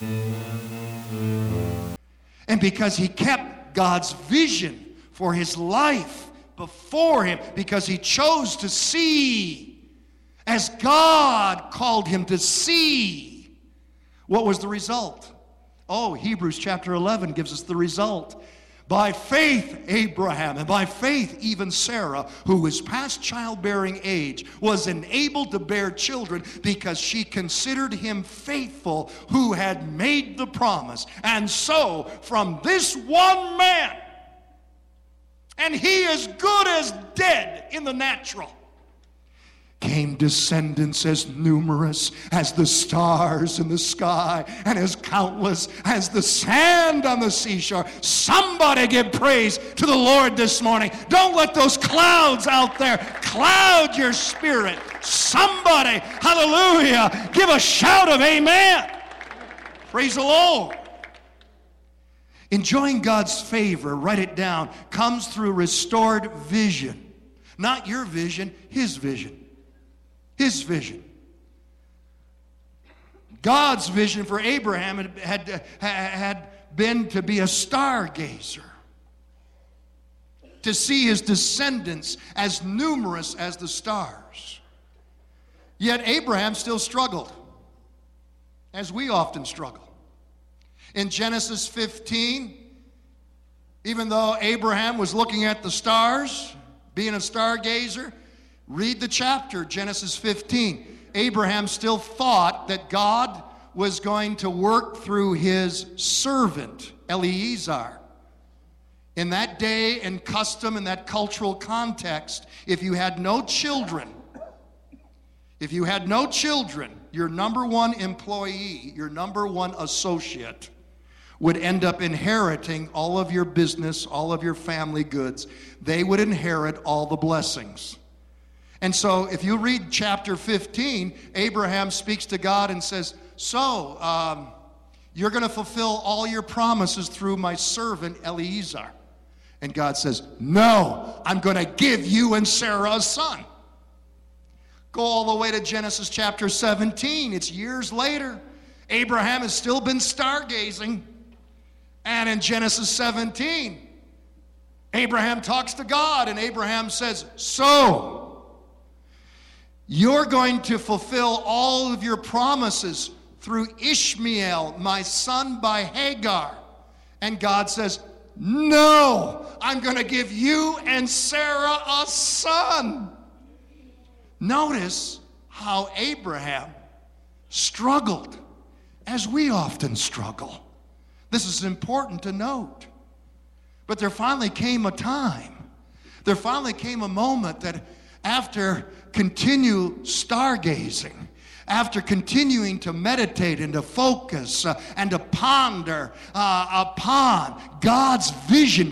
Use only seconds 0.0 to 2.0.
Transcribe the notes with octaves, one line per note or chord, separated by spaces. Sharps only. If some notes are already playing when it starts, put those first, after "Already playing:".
Already playing: A2
A#2
A#2
A2
F2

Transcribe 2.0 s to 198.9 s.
And because he kept God's vision for his life before him, because he chose to see as God called him to see, what was the result? Oh, Hebrews chapter 11 gives us the result. By faith, Abraham, and by faith, even Sarah, who was past childbearing age, was enabled to bear children because she considered him faithful who had made the promise. And so, from this one man, and he is good as dead in the natural came descendants as numerous as the stars in the sky and as countless as the sand on the seashore. Somebody give praise to the Lord this morning. Don't let those clouds out there cloud your spirit. Somebody, hallelujah, give a shout of amen. Praise the Lord. Enjoying God's favor, write it down, comes through restored vision. Not your vision, His vision. His vision. God's vision for Abraham had, had, had been to be a stargazer, to see his descendants as numerous as the stars. Yet Abraham still struggled, as we often struggle. In Genesis 15, even though Abraham was looking at the stars, being a stargazer, Read the chapter, Genesis 15. Abraham still thought that God was going to work through his servant, Eliezer. In that day and custom, in that cultural context, if you had no children, if you had no children, your number one employee, your number one associate, would end up inheriting all of your business, all of your family goods. They would inherit all the blessings. And so, if you read chapter 15, Abraham speaks to God and says, So, um, you're going to fulfill all your promises through my servant Eliezer. And God says, No, I'm going to give you and Sarah a son. Go all the way to Genesis chapter 17. It's years later. Abraham has still been stargazing. And in Genesis 17, Abraham talks to God, and Abraham says, So, you're going to fulfill all of your promises through Ishmael, my son by Hagar. And God says, No, I'm going to give you and Sarah a son. Notice how Abraham struggled, as we often struggle. This is important to note. But there finally came a time, there finally came a moment that after continued stargazing, after continuing to meditate and to focus uh, and to ponder uh, upon God's vision